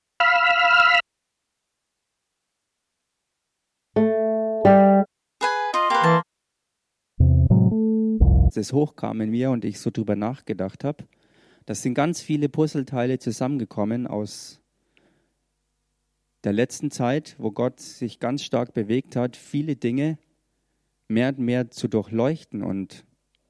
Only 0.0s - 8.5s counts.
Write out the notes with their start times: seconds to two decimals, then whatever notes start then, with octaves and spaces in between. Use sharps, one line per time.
0.20 F5 B5 E6 F6
3.96 A3
4.65 G3
5.41 G#4 B4 G#5
5.74 F4 D#5 C6
5.90 A#3 G4 B4
6.03 E3 A5
7.20 E2 C3
7.50 A2 C3 F#3 G#3
7.71 A3
8.20 G1 C2 F2